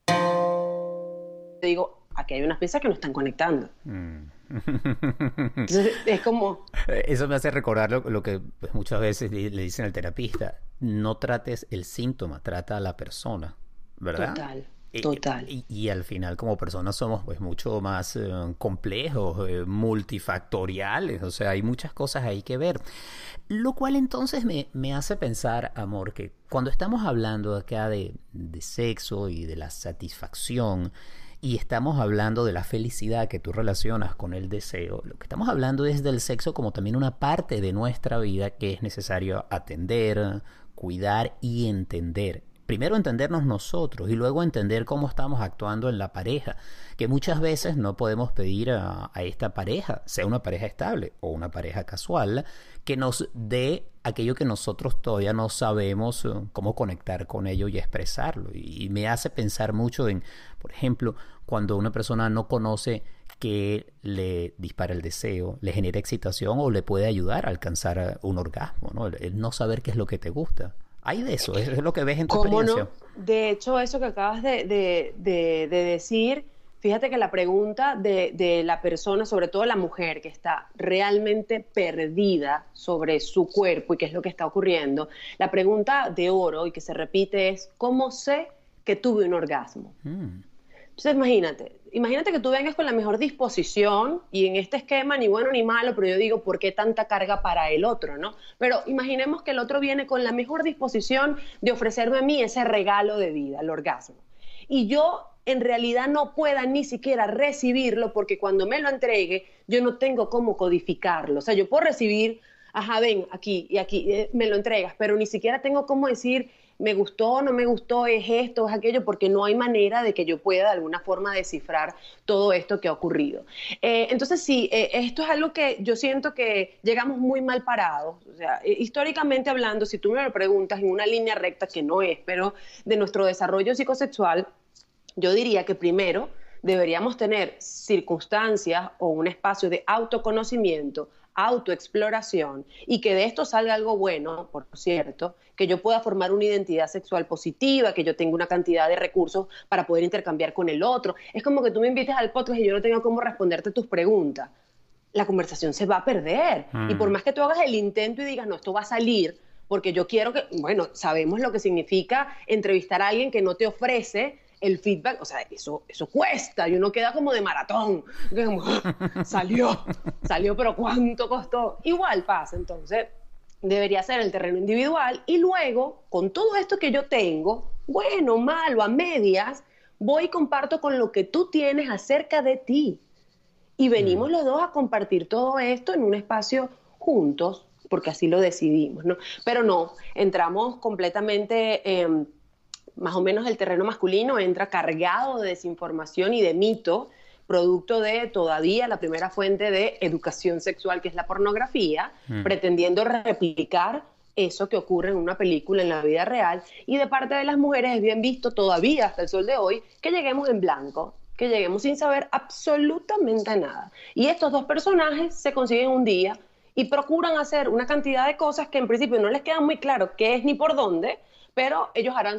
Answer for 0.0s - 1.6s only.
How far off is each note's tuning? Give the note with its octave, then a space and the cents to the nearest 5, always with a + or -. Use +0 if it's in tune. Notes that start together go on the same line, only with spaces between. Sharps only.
F3 +0 D#4 +10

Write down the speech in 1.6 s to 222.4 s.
digo, aquí hay unas piezas que no están conectando. Mm. Entonces, es como... Eso me hace recordar lo, que pues, muchas veces le, dicen al terapista, no trates el síntoma, trata a la persona, ¿verdad? Total. Total. Y, al final como personas somos pues mucho más eh, complejos, eh, multifactoriales, o sea, hay muchas cosas ahí que ver. Lo cual entonces me, me hace pensar, amor, que cuando estamos hablando acá de, de sexo y de la satisfacción, y estamos hablando de la felicidad que tú relacionas con el deseo, lo que estamos hablando es del sexo como también una parte de nuestra vida que es necesario atender, cuidar y entender primero entendernos nosotros y luego entender cómo estamos actuando en la pareja, que muchas veces no podemos pedir a, esta pareja, sea una pareja estable o una pareja casual, que nos dé aquello que nosotros todavía no sabemos eh, cómo conectar con ello y expresarlo. Y, me hace pensar mucho en, por ejemplo, cuando una persona no conoce que le dispara el deseo, le genera excitación o le puede ayudar a alcanzar un orgasmo, ¿no? el no saber qué es lo que te gusta. Hay de eso, es lo que ves en tu experiencia. No? De hecho, eso que acabas de, decir, fíjate que la pregunta de, la persona, sobre todo la mujer que está realmente perdida sobre su cuerpo y qué es lo que está ocurriendo, la pregunta de oro y que se repite es, ¿cómo sé que tuve un orgasmo? Mm. Entonces, imagínate, imagínate que tú vengas con la mejor disposición y en este esquema ni bueno ni malo, pero yo digo, ¿por qué tanta carga para el otro, no? Pero imaginemos que el otro viene con la mejor disposición de ofrecerme a mí ese regalo de vida, el orgasmo. Y yo en realidad no pueda ni siquiera recibirlo porque cuando me lo entregue yo no tengo cómo codificarlo. O sea, yo puedo recibir, ajá, ven, aquí y aquí, eh, me lo entregas, pero ni siquiera tengo cómo decir, me gustó, no me gustó, es esto, es aquello, porque no hay manera de que yo pueda de alguna forma descifrar todo esto que ha ocurrido. Eh, entonces, sí, eh, esto es algo que yo siento que llegamos muy mal parados. O sea, eh, históricamente hablando, si tú me lo preguntas en una línea recta, que no es, pero de nuestro desarrollo psicosexual, yo diría que primero deberíamos tener circunstancias o un espacio de autoconocimiento autoexploración y que de esto salga algo bueno, por cierto, que yo pueda formar una identidad sexual positiva, que yo tenga una cantidad de recursos para poder intercambiar con el otro. Es como que tú me invites al podcast y yo no tengo cómo responderte tus preguntas. La conversación se va a perder. Y por mm. más que tú hagas el intento y digas, no, esto va a salir, porque yo quiero que, bueno, sabemos lo que significa entrevistar a alguien que no te ofrece el feedback, o sea, eso, eso cuesta y uno queda como de maratón, salió, salió, pero ¿cuánto costó? Igual pasa, entonces debería ser el terreno individual y luego, con todo esto que yo tengo, bueno, malo, a medias, voy y comparto con lo que tú tienes acerca de ti. Y venimos los dos a compartir todo esto en un espacio juntos, porque así lo decidimos, ¿no? Pero no, entramos completamente... en más o menos el terreno masculino entra cargado de desinformación y de mito, producto de todavía la primera fuente de educación sexual, que es la pornografía, mm. pretendiendo replicar eso que ocurre en una película en la vida real. Y de parte de las mujeres es bien visto todavía hasta el sol de hoy que lleguemos en blanco, que lleguemos sin saber absolutamente nada. Y estos dos personajes se consiguen un día y procuran hacer una cantidad de cosas que en principio no les queda muy claro qué es ni por dónde, pero ellos harán